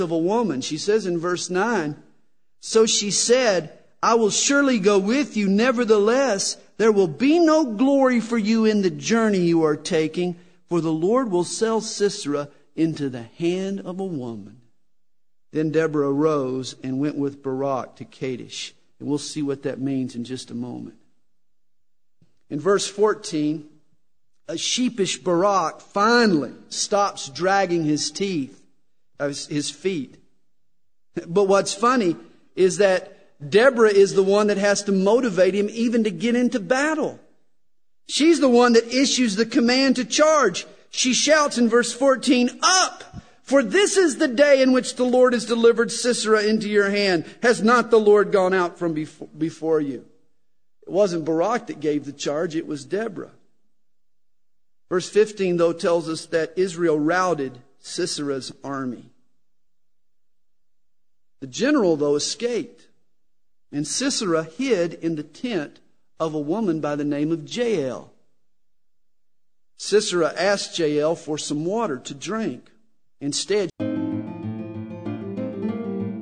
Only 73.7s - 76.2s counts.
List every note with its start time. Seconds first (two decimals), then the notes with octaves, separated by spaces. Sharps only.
73.80 A2 C4 D#4
73.96 F3
74.12 A2
74.27 F3
74.43 A2
74.59 F3
74.74 A2
74.90 F3
75.05 A2 D4 F4
75.21 G3
75.37 A2 C4 D#4
75.53 G3
75.62 A3
75.68 A2 A#3
75.84 G3
76.00 A2